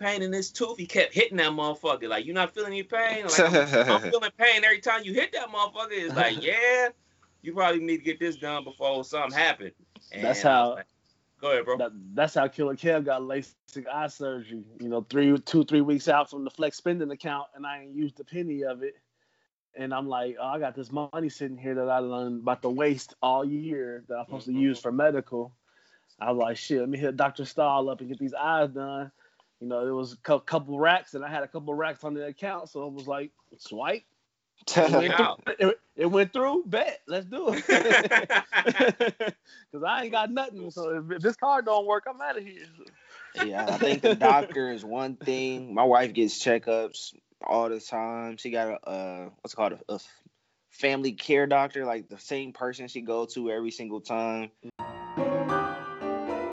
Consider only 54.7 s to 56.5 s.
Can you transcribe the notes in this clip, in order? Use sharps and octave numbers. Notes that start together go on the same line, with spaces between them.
A#1 A#5
D#3 E3 C4 C#4 C#5
G4 D6 D#6 F#6 G6
A3 D4 G4
F4 A#4 B4 E5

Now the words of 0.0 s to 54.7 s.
pain in this tooth. He kept hitting that motherfucker. Like, you're not feeling any pain. Like, I'm, I'm feeling pain every time you hit that motherfucker. It's like, yeah, you probably need to get this done before something happened. And That's I was how- like, Go ahead, bro. That, that's how Killer Kev got LASIK eye surgery. You know, three, two, three weeks out from the flex spending account, and I ain't used a penny of it. And I'm like, oh, I got this money sitting here that I done about to waste all year that I'm supposed to use mm-hmm. for medical. I was like, shit, let me hit Dr. Stahl up and get these eyes done. You know, there was a couple racks, and I had a couple racks on the account, so it was like, swipe. It went, through, it, it went through. Bet, let's do it. Cause I ain't got nothing. So if, if this card don't work, I'm out of here. yeah, I think the doctor is one thing. My wife gets checkups all the time. She got a uh, what's it called a, a family care doctor, like the same person she go to every single time.